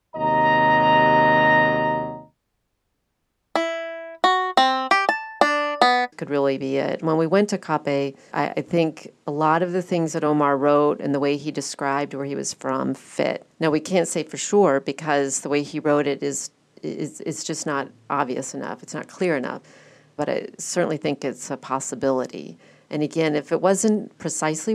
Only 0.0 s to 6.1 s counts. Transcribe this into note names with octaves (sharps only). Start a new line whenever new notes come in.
D#2 C3 F#3 D#5 A#5
E4
F#4
C4
G4
A5
D4
B3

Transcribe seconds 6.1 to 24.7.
could really be it. When we went to Kape, I, I, think a lot of the things that Omar wrote and the way he described where he was from fit. Now, we can't say for sure because the way he wrote it is, is, is just not obvious enough. It's not clear enough. But I certainly think it's a possibility. And again, if it wasn't precisely